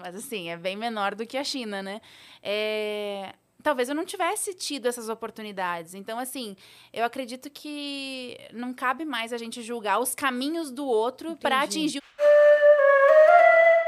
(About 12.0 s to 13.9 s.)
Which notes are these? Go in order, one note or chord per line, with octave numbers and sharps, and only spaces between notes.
D5
C#5
D#5
F5
E5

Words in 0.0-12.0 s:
Mas, assim, é bem menor do que a China, né? É, talvez eu não tivesse tido essas oportunidades. Então, assim, eu acredito que não cabe mais a gente julgar os caminhos do outro para atingir